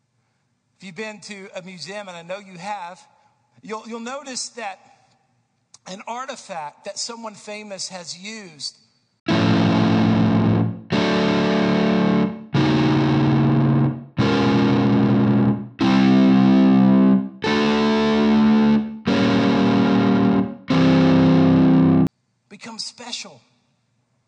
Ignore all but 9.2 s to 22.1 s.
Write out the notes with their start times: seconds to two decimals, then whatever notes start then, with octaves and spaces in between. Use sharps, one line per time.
9.28 A2 F3 A3 C#4 E4
10.92 F#3 A3 D4
12.54 C#3 F#3 A#3 D#4 F#4
14.19 B2 G#3 C#4 F4 A#4
15.81 G3 C4 E4
17.44 A3 D4 F#4 A4
19.07 G3 A#3 C#4
20.70 E3 G3 C4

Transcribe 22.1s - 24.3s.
becomes special.